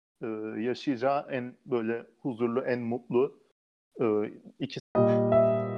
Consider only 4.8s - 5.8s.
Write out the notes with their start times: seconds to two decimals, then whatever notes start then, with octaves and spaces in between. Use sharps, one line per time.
4.95 A#2 G3 D#5
5.32 E5